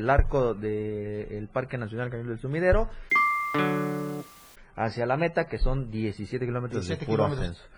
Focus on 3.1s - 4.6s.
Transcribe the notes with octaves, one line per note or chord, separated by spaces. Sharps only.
D6 C7
D3 F#3